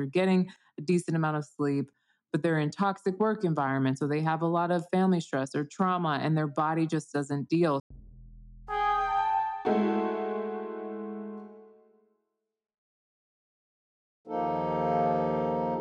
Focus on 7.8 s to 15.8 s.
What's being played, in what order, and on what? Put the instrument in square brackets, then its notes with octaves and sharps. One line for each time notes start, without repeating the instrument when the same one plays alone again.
[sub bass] E1
[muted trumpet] G#4 [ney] G5
[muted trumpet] A5
[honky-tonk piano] G#3 A3 E4 F#4
[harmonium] D#2 F3 A#3 D#4 A4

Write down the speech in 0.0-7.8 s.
getting a decent amount of sleep, but they're in toxic work environments. So they have a lot of family stress or trauma and their body just doesn't deal.